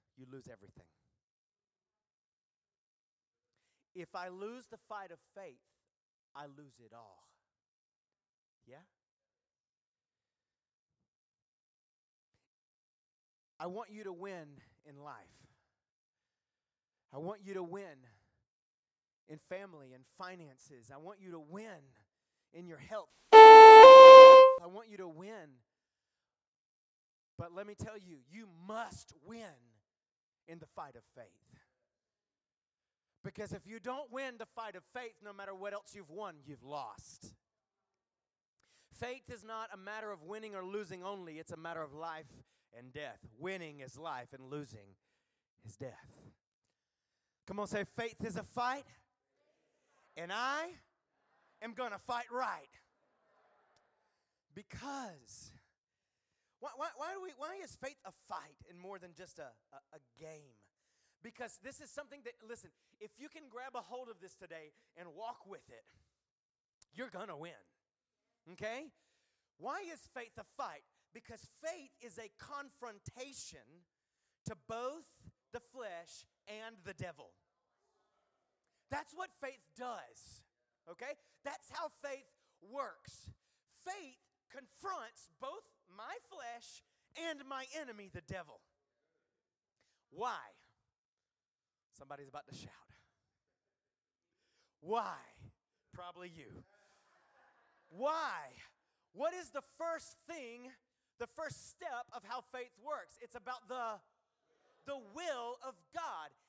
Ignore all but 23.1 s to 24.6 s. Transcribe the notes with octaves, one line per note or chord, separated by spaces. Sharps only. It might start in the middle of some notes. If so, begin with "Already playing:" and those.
A4
C5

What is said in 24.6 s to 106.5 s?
I want you to win. But let me tell you, you must win in the fight of faith. Because if you don't win the fight of faith, no matter what else you've won, you've lost. Faith is not a matter of winning or losing only, it's a matter of life and death. Winning is life, and losing is death. Come on, say, faith is a fight, and I am going to fight right. Because, why, why, why, do we, why is faith a fight and more than just a, a, a game? Because this is something that, listen, if you can grab a hold of this today and walk with it, you're going to win. Okay? Why is faith a fight? Because faith is a confrontation to both the flesh and the devil. That's what faith does. Okay? That's how faith works. Faith confronts both my flesh and my enemy, the devil. Why? Somebody's about to shout. Why? Probably you. Why? What is the first thing, the first step of how faith works? It's about the the will of God.